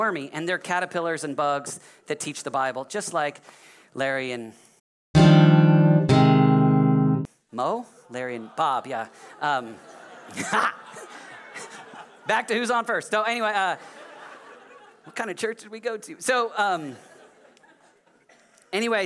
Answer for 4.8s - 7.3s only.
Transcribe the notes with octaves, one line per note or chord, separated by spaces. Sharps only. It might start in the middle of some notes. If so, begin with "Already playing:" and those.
D#3 F3 G3 D4
C3 D#3 G#3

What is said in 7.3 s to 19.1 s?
Mo, Larry and Bob, yeah. Um, back to who's on first. So anyway, uh, what kind of church did we go to? So um, anyway,